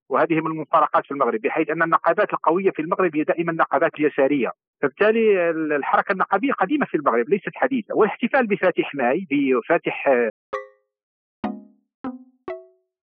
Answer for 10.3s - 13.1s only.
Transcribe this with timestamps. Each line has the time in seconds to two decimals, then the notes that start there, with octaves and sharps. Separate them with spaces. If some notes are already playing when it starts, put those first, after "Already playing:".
10.53 G#4 C5 C#6 D6 A#6 B6
11.44 G#3 A#3 B3 C#4 F4 D#5
12.04 B3 C4
12.48 F#4 E5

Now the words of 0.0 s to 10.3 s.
وهذه من المفارقات في المغرب بحيث أن النقابات القوية في المغرب هي دائما النقابات اليساريه فبالتالي الحركة النقابية قديمة في المغرب ليست حديثة. والاحتفال بفاتح ماي بفاتح